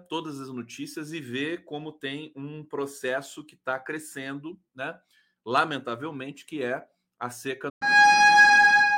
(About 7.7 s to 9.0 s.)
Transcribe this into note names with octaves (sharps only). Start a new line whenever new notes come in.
G#5